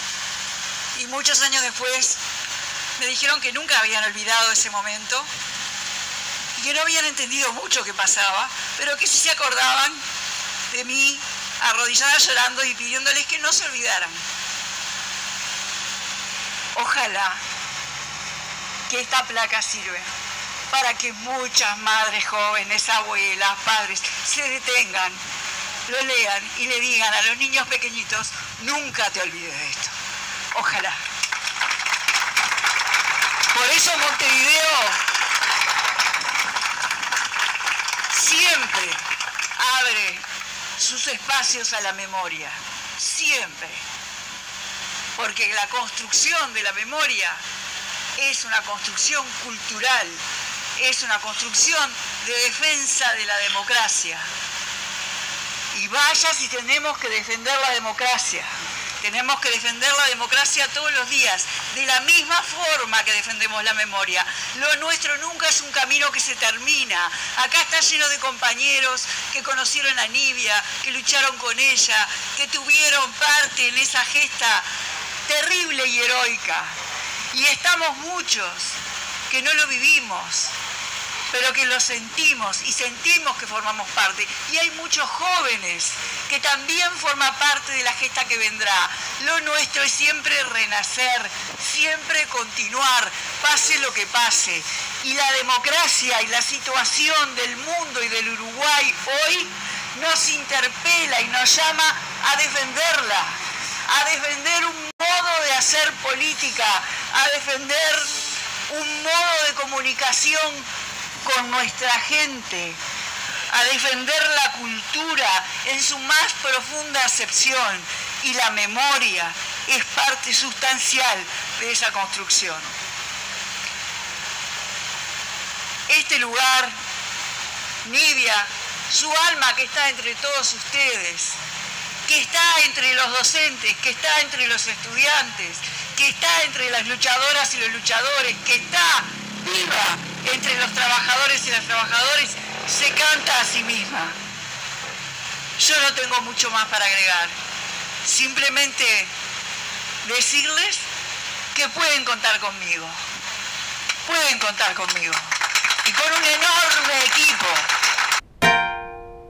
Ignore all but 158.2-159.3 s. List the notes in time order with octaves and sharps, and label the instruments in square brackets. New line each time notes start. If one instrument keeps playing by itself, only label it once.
[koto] F4 A#4 G5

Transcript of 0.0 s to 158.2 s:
Y muchos años después me dijeron que nunca habían olvidado ese momento y que no habían entendido mucho que pasaba, pero que sí se acordaban de mí arrodillada llorando y pidiéndoles que no se olvidaran. Ojalá que esta placa sirva para que muchas madres jóvenes, abuelas, padres se detengan, lo lean y le digan a los niños pequeñitos, nunca te olvides de esto. Ojalá. Por eso Montevideo siempre abre sus espacios a la memoria, siempre. Porque la construcción de la memoria es una construcción cultural, es una construcción de defensa de la democracia. Y vaya si tenemos que defender la democracia. Tenemos que defender la democracia todos los días, de la misma forma que defendemos la memoria. Lo nuestro nunca es un camino que se termina. Acá está lleno de compañeros que conocieron a Nibia, que lucharon con ella, que tuvieron parte en esa gesta terrible y heroica. Y estamos muchos que no lo vivimos, pero que lo sentimos y sentimos que formamos parte. Y hay muchos jóvenes que también forman parte de la gesta que vendrá. Lo nuestro es siempre renacer, siempre continuar, pase lo que pase. Y la democracia y la situación del mundo y del Uruguay hoy nos interpela y nos llama a defenderla, a defender un modo de hacer política, a defender un modo de comunicación con nuestra gente, a defender la cultura en su más profunda acepción y la memoria es parte sustancial de esa construcción. Este lugar, Nibia, su alma que está entre todos ustedes, que está entre los docentes, que está entre los estudiantes, que está entre las luchadoras y los luchadores, que está viva entre los trabajadores y las trabajadoras, se canta a sí misma. Yo no tengo mucho más para agregar. Simplemente decirles que pueden contar conmigo. Pueden contar conmigo. Y con un enorme equipo